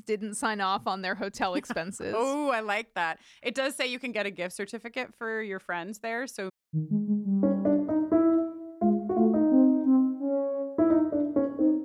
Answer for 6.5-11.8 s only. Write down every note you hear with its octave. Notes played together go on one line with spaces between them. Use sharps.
D#3
G#3
G#3
G3
C#4
D4
D#4
E4
G#3 F4
F#4
A3 F4
D#4
C4
C4
C#4
E4
D#4
D4
C#4
C4 D#4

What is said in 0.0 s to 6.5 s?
didn't sign off on their hotel expenses. Oh, I like that. It does say you can get a gift certificate for your friends there, so